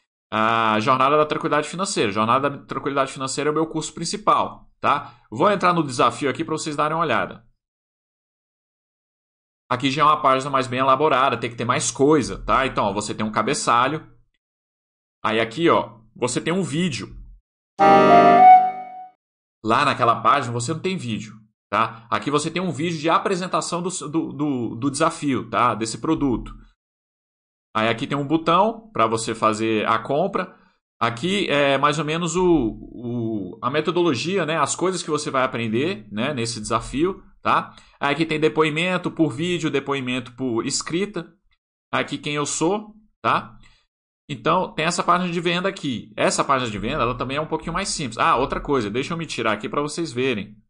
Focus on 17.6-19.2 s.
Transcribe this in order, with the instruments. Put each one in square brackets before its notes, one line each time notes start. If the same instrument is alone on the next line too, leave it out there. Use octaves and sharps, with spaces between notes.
[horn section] F#2 D3 G3 B3 D#4 [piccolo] G5
[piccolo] F5
F5
F#5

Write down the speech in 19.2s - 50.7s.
Lá naquela página você não tem vídeo. Tá? Aqui você tem um vídeo de apresentação do, do, do, do desafio, tá? desse produto. Aí aqui tem um botão para você fazer a compra. Aqui é mais ou menos o, o, a metodologia, né? as coisas que você vai aprender né? nesse desafio. Tá? Aqui tem depoimento por vídeo, depoimento por escrita. Aqui quem eu sou, tá? Então, tem essa página de venda aqui. Essa página de venda, ela também é um pouquinho mais simples. Ah, outra coisa, deixa eu me tirar aqui para vocês verem.